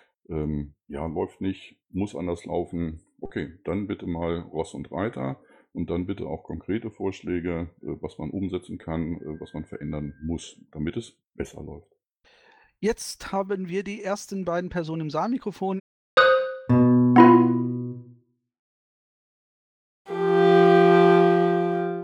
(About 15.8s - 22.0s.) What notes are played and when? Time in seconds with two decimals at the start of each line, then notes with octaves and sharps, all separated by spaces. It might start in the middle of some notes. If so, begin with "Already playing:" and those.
16.17 C5 D#6 F#6
16.69 B2
17.16 B3 E4 F4
20.12 F3 G4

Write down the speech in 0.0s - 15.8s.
ähm, ja, läuft nicht, muss anders laufen. Okay, dann bitte mal Ross und Reiter und dann bitte auch konkrete Vorschläge, äh, was man umsetzen kann, äh, was man verändern muss, damit es besser läuft. Jetzt haben wir die ersten beiden Personen im Saalmikrofon.